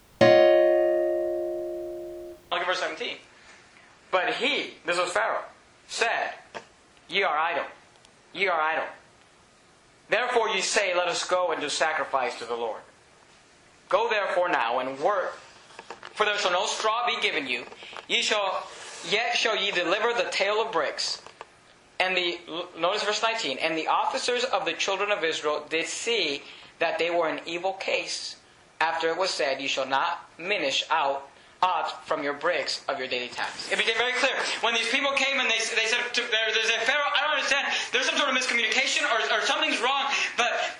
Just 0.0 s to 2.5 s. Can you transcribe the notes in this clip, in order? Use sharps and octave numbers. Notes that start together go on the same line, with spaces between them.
F4 C#5 D#5 F#5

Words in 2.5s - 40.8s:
Look at verse 17. But he, this was Pharaoh, said, Ye are idle. Ye are idle. Therefore ye say, Let us go and do sacrifice to the Lord. Go therefore now and work, for there shall no straw be given you. Ye shall, yet shall ye deliver the tale of bricks. And the, notice verse 19, and the officers of the children of Israel did see that they were in evil case after it was said, You shall not minish out aught from your bricks of your daily task. It became very clear. When these people came and they, they said, to, they Pharaoh, I don't understand. There's some sort of miscommunication or, or something's wrong, but